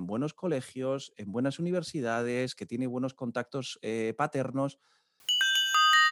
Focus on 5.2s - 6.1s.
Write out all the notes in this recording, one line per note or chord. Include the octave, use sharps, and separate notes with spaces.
F#7
G6
F#7
D#6
A#6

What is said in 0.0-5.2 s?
buenos colegios, en buenas universidades, que tiene buenos contactos eh, paternos?